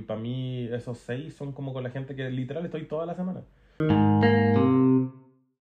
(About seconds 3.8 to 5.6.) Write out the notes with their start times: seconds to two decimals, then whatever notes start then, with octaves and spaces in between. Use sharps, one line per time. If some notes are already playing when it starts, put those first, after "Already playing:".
Already playing: D#3
3.90 G#2
4.23 A#3
4.56 C3